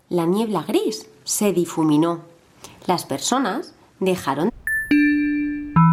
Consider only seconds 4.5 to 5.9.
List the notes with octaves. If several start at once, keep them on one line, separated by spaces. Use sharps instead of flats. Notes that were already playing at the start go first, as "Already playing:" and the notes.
A6
D4
E3